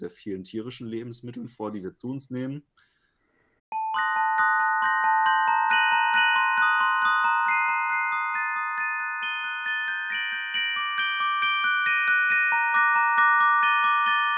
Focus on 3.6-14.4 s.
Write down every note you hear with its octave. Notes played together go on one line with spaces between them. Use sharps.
A5
C6 D#6 F#6 A#6
A5
C6 D#6 F#6 A#6
A5
C6 G6 A#6
A5
C6 G6 A#6
A#5
F#6 A#6 D#7 F#7
A#5
F#6 A#6 D#7 F#7
C6
D#6 F#6
C6
D#6 F#6
A#5
F#6 C7 D#7
A#5
F#6 C7 D#7
D#6
A6 D#7
D#6
A6 D#7
F#6
A6 D#7 G7
F#6
A6 D#7 G7
G6
A#6 D7 F#7
G6
A#6 D7 F#7
D6
G6 D7 G7
D6
G6 D7 G7
F#6
A#6 D#7
F#6
A#6 D#7
A#5
D6 F#6 A#6
A#5
D6 F#6 A#6
D6
A6 D#7 G7
D6
A6 D#7 G7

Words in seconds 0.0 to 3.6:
sehr vielen tierischen Lebensmitteln vor, die wir zu uns nehmen.